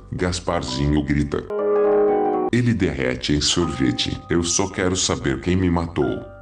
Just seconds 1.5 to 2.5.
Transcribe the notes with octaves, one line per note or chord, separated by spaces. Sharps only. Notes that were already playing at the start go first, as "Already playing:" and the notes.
Already playing: G#3 A#4
G#2 D5
G#5
D#3 G#3
G5
B2 F#5
G5
F#3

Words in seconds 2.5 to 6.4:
Ele derrete em sorvete. Eu só quero saber quem me matou.